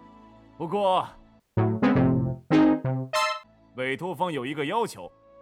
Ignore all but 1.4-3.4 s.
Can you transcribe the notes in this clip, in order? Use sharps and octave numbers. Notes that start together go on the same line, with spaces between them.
A2 F#3
C#3 G#3 B3 C4
A#1 F2 A2 C3
D#3 C4 D#4 G#4
C3
D#5 A5 C6 E6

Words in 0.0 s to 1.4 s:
：“不过，